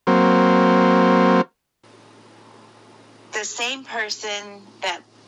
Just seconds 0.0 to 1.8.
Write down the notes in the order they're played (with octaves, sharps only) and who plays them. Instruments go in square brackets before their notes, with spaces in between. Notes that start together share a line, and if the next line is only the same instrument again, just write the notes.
[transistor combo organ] F#3 A#3 C4